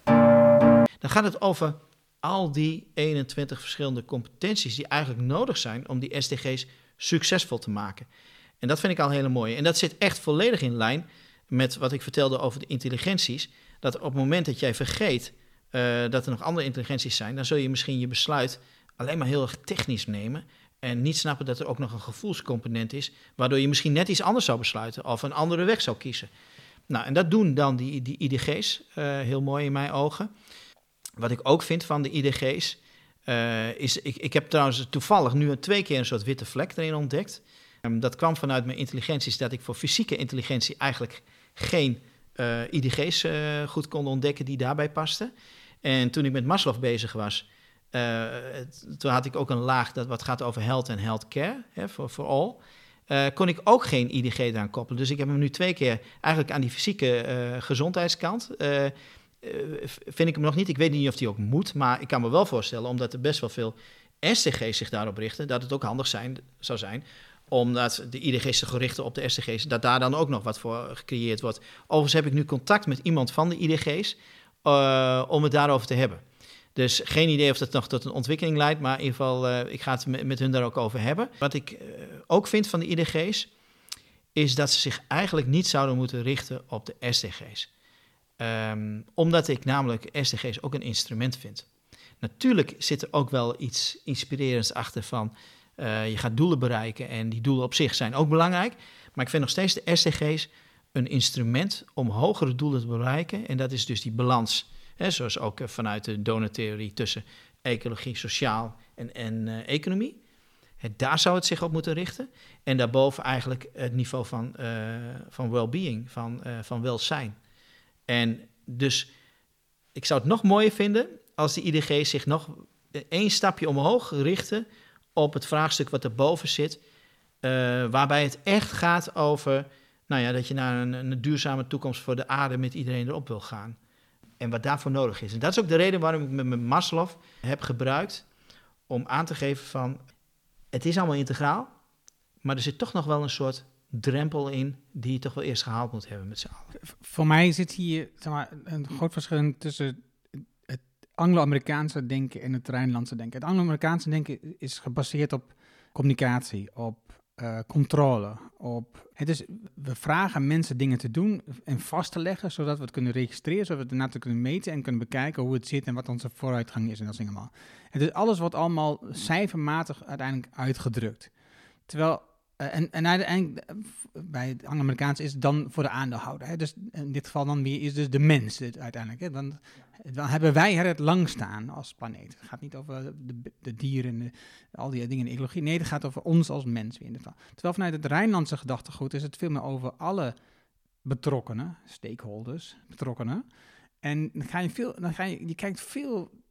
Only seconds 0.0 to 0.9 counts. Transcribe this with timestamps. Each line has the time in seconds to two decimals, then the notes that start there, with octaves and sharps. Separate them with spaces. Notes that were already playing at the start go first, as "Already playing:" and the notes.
0.07 A#2 D3
0.60 A#2 D3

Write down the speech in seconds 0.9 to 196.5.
Dan gaat het over al die 21 verschillende competenties die eigenlijk nodig zijn om die SDG's succesvol te maken. En dat vind ik al hele mooi. En dat zit echt volledig in lijn met wat ik vertelde over de intelligenties. Dat op het moment dat jij vergeet uh, dat er nog andere intelligenties zijn, dan zul je misschien je besluit alleen maar heel erg technisch nemen. En niet snappen dat er ook nog een gevoelscomponent is, waardoor je misschien net iets anders zou besluiten of een andere weg zou kiezen. Nou, en dat doen dan die, die IDG's, eh, heel mooi in mijn ogen. Wat ik ook vind van de IDG's, eh, is, ik, ik heb trouwens toevallig nu twee keer een soort witte vlek erin ontdekt. Um, dat kwam vanuit mijn intelligenties, dat ik voor fysieke intelligentie eigenlijk geen uh, IDG's goed kon ontdekken die daarbij pasten. En toen ik met Maslow bezig was, toen had ik ook een laag dat wat gaat over health en healthcare, voor, voor all. Uh, kon ik ook geen IDG eraan koppelen. Dus ik heb hem nu twee keer eigenlijk aan die fysieke uh, gezondheidskant. Uh, vind ik hem nog niet. Ik weet niet of die ook moet. Maar ik kan me wel voorstellen, omdat er best wel veel SDG's zich daarop richten, dat het ook handig zijn, zou zijn omdat de IDG's zich richten op de SDG's, dat daar dan ook nog wat voor gecreëerd wordt. Overigens heb ik nu contact met iemand van de IDG's om het daarover te hebben. Dus geen idee of dat nog tot een ontwikkeling leidt, maar in ieder geval, uh, ik ga het met, hun daar ook over hebben. Wat ik uh, ook vind van de IDG's, is dat ze zich eigenlijk niet zouden moeten richten op de SDG's. Um, omdat ik namelijk SDG's ook een instrument vind. Natuurlijk zit er ook wel iets inspirerends achter van uh, je gaat doelen bereiken en die doelen op zich zijn ook belangrijk. Maar ik vind nog steeds de SDG's een instrument om hogere doelen te bereiken. En dat is dus die balans, zoals ook vanuit de donortheorie tussen ecologie, sociaal en, en uh, economie. Daar zou het zich op moeten richten. En daarboven eigenlijk het niveau van, uh, van well-being, van, van welzijn. En dus ik zou het nog mooier vinden als de IDG zich nog één stapje omhoog richten op het vraagstuk wat erboven zit, waarbij het echt gaat over nou ja, dat je naar een, een, duurzame toekomst voor de aarde met iedereen erop wil gaan. En wat daarvoor nodig is. En dat is ook de reden waarom ik met mijn Maslow heb gebruikt om aan te geven van het is allemaal integraal, maar er zit toch nog wel een soort drempel in die je toch wel eerst gehaald moet hebben met z'n allen. Voor mij zit hier een groot verschil tussen het Anglo-Amerikaanse denken en het Rijnlandse denken. Het Anglo-Amerikaanse denken is gebaseerd op communicatie, op uh, controle, op... Het is, we vragen mensen dingen te doen en vast te leggen, zodat we het kunnen registreren, zodat we het daarna kunnen meten en kunnen bekijken hoe het zit en wat onze vooruitgang is en dat allemaal. Het is alles wat allemaal cijfermatig uiteindelijk uitgedrukt. Terwijl en, en uiteindelijk bij het Anglo-Amerikaans is het dan voor de aandeelhouder. Hè? Dus in dit geval dan weer is dus de mens uiteindelijk. Hè? Dan, dan hebben wij er het lang staan als planeet. Het gaat niet over de, de dieren, de, al die dingen in de ecologie. Nee, het gaat over ons als mens in dit geval. Terwijl vanuit het Rijnlandse gedachtegoed is het veel meer over alle betrokkenen, stakeholders, betrokkenen. En dan ga je veel, dan ga je, je kijkt veel